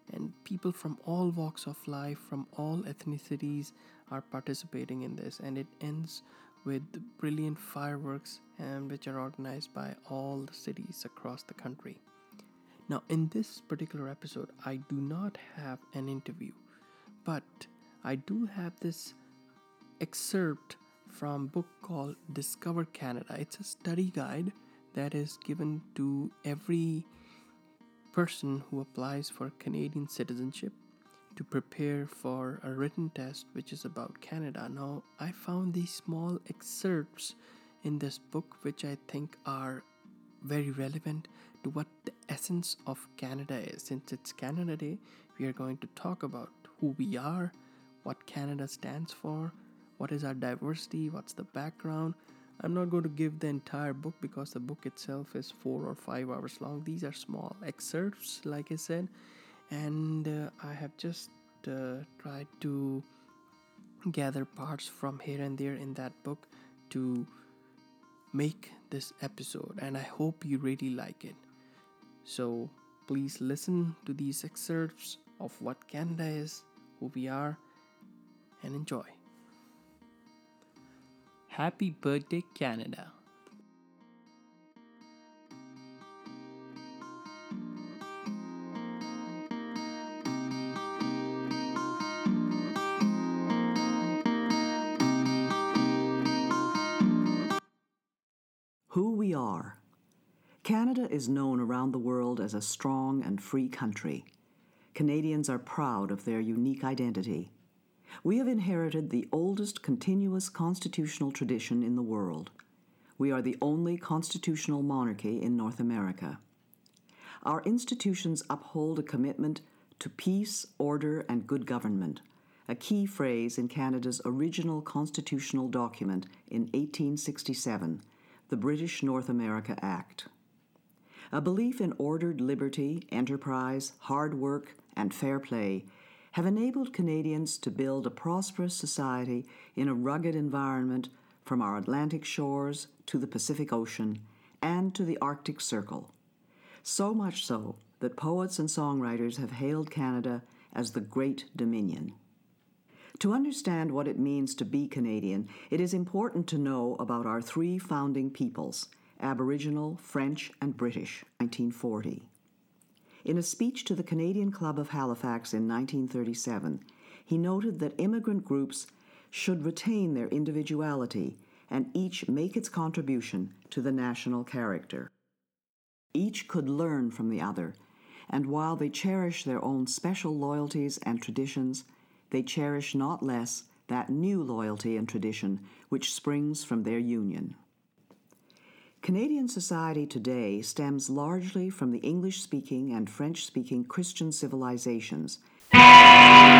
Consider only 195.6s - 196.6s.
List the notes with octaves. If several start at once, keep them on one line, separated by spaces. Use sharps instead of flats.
B3 F4 B5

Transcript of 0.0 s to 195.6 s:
And people from all walks of life from all ethnicities are participating in this. And it ends with brilliant fireworks and which are organized by all the cities across the country. Now in this particular episode i do not have an interview but I do have this excerpt from a book called Discover Canada. It's a study guide that is given to every person who applies for Canadian citizenship to prepare for a written test which is about Canada. Now, I found these small excerpts in this book which I think are very relevant to what the essence of Canada is. Since it's Canada Day, we are going to talk about who we are, what Canada stands for, what is our diversity, what's the background. I'm not going to give the entire book because the book itself is four or five hours long. These are small excerpts, like I said, and uh, I have just uh, tried to gather parts from here and there in that book to make this episode, and I hope you really like it. So please listen to these excerpts of what Canada is, who we are, and enjoy. Happy birthday, Canada! Who we are. Canada is known around the world as a strong and free country. Canadians are proud of their unique identity. We have inherited the oldest continuous constitutional tradition in the world. We are the only constitutional monarchy in North America. Our institutions uphold a commitment to peace, order, and good government, a key phrase in Canada's original constitutional document in 1867, the British North America Act. A belief in ordered liberty, enterprise, hard work, and fair play have enabled Canadians to build a prosperous society in a rugged environment from our Atlantic shores to the Pacific Ocean and to the Arctic Circle. So much so that poets and songwriters have hailed Canada as the Great Dominion. To understand what it means to be Canadian, it is important to know about our three founding peoples Aboriginal, French, and British, 1940. In a speech to the Canadian Club of Halifax in 1937, he noted that immigrant groups should retain their individuality and each make its contribution to the national character. Each could learn from the other, and while they cherish their own special loyalties and traditions, they cherish not less that new loyalty and tradition which springs from their union. Canadian society today stems largely from the English speaking and French speaking Christian civilizations